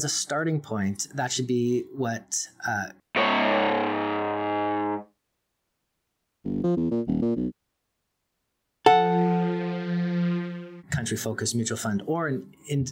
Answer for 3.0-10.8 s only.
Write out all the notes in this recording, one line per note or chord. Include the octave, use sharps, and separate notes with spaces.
G#2 C#5
G1
F3
E2
A#2
D#1
A#2
B1
F3 A4 F#5